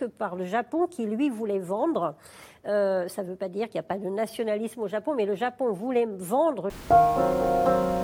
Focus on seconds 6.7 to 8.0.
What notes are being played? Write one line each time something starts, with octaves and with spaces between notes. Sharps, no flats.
D#3 F5
F#3 C4 F4
D#3
F#3 C4 F4